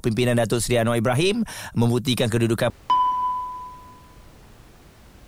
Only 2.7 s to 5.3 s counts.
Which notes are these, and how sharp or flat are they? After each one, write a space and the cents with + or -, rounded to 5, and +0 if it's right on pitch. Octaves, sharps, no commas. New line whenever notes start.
B5 +20